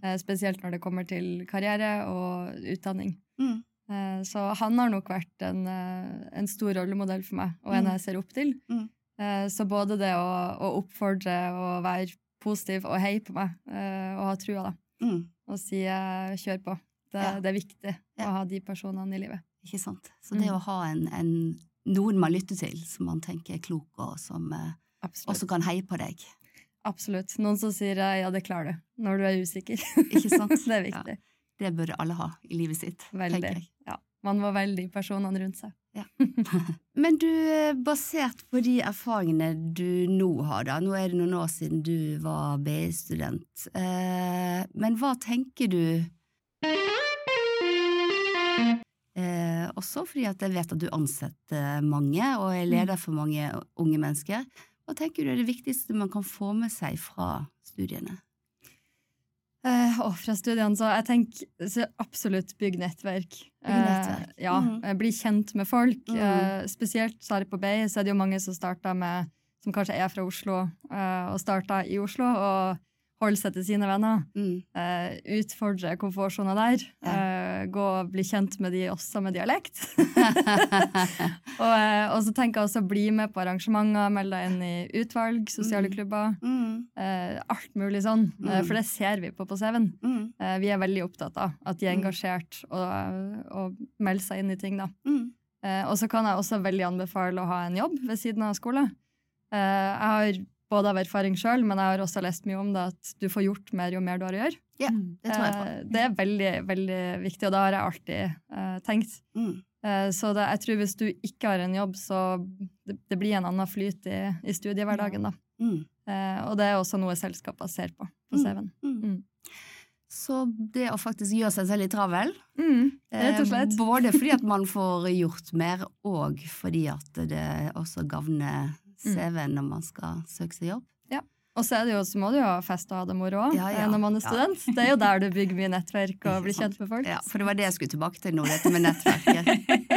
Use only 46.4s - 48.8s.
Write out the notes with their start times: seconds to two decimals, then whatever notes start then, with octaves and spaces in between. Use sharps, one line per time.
46.63 D#4
46.75 G4
46.87 G#4
46.99 D5
47.28 C5
47.36 A#4
47.61 F4
48.10 G4
48.34 F4
48.58 A#3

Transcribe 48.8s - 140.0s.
eh, også fordi at jeg vet at du ansetter mange og er leder for mange unge mennesker, hva tenker du er det viktigste man kan få med seg fra studiene? Eh, og fra studiene, så jeg tenker så absolutt bygg nettverk. Bygg nettverk. Eh, ja, mm. eh, Bli kjent med folk. Mhm. Eh, spesielt så her på BI så er det jo mange som starter med som kanskje er fra Oslo, eh, og starter i Oslo og holder seg til sine venner. Mm. Eh, utfordre komfortsona der. Eh, gå og bli kjent med de også med dialekt. og, eh, og så tenker jeg også bli med på arrangementer, meld deg inn i utvalg, sosiale Mm. klubber. Mm. Eh, alt mulig sånn. Eh, Mm. for det ser vi på på CV-en. Mm. Eh, vi er veldig opptatt av at de er Mm. engasjert og, og melder seg inn i ting. da. Mm. Eh, og så kan jeg også veldig anbefale å ha en jobb ved siden av skole. Eh, jeg har både av erfaring sjøl, men jeg har også lest mye om det at du får gjort mer jo mer du har å gjøre. Ja, det tror jeg på. Eh, det er veldig, veldig viktig, og det har jeg alltid uh, tenkt. Mm. Uh, så det, jeg tror hvis du ikke har en jobb, så det, det blir en annen flyt i, i studiehverdagen. da. Mm. Uh, og det er også noe selskaper ser på på Mm. CV-en. Mm. Mm. Så det å faktisk gjøre seg selv litt travel, Mm, rett og slett. Eh, Både fordi at man får gjort mer, og fordi at det også gagner Mm. CV-en når man skal søke seg jobb. Og så, er det jo, så må du jo ha fest og ha det moro Ja, ja. når man er Ja. student. Det er jo der du bygger mye nettverk og blir kjent med folk. Ja, for det var det jeg skulle tilbake til nå, dette med nettverket.